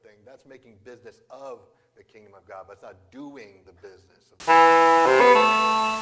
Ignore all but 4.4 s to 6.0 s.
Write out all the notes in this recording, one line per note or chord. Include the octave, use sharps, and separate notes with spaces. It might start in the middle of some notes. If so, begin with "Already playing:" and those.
E3
C3
B3
A3